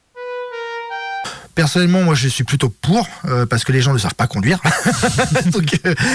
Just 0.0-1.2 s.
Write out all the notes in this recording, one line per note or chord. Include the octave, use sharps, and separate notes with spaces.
B4
A#4
G5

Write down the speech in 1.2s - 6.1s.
Personnellement, moi, je suis plutôt pour euh, parce que les gens ne savent pas conduire. Donc, euh,